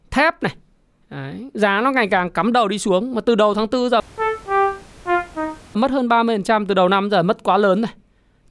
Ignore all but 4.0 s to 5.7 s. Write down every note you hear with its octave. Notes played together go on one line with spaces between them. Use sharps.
A4
G4
F4
D#4